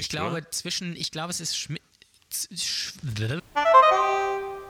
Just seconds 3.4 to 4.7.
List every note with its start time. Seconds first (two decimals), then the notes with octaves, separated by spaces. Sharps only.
3.56 D4
3.65 E5
3.74 C5
3.82 D#5
3.91 G4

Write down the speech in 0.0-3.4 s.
ich glaube oder? zwischen, ich glaube es ist Schmi Sch